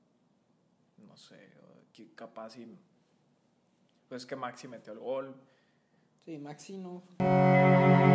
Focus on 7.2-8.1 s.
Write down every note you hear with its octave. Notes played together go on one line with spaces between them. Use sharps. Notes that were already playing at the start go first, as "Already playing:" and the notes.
Already playing: C#3 F#3